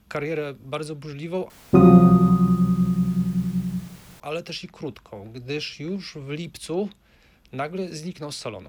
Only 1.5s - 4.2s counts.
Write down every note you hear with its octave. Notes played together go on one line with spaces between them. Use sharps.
C#2 C3 F3 F#3 D#6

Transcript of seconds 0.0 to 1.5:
karierę bardzo burzliwą,